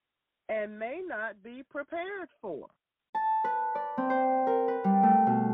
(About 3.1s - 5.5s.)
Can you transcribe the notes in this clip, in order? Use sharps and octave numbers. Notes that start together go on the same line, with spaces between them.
A5
B4
D5
C4
C5
A#4
B4
G3
A3
B2